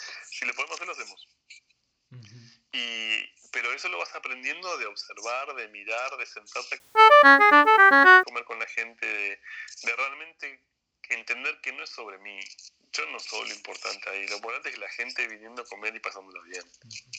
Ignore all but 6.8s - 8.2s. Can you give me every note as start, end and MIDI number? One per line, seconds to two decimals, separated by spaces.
6.97 7.10 69
7.10 7.23 74
7.24 7.35 61
7.40 7.50 68
7.52 7.61 62
7.66 7.74 69
7.78 7.90 67
7.91 8.03 61
8.05 8.17 66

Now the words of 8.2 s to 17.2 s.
comer con la gente, de, de realmente entender que no es sobre mí, yo no soy lo importante ahí. Lo importante es que la gente viniendo a comer y pasándolo bien.